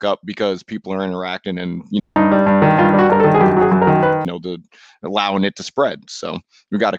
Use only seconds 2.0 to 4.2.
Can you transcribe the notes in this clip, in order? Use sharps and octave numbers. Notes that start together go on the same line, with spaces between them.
G2 D#4
G3
G2
D#3
G2 F4
G3
F#4
G2 A#4
A4
D#3
G#4
F#2 G4
F#3 G#4
F#2
A#4
D#3
B4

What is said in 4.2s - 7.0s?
know the allowing it to spread. So we got to